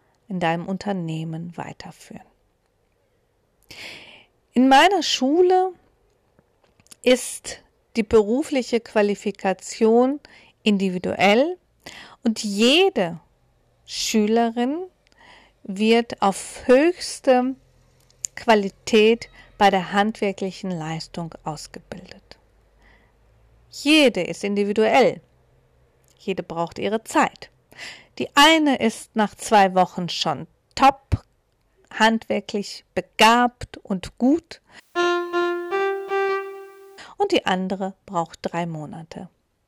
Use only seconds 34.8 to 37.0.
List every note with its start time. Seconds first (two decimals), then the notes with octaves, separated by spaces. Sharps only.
34.96 F4
35.33 F4
35.71 G4
36.09 G4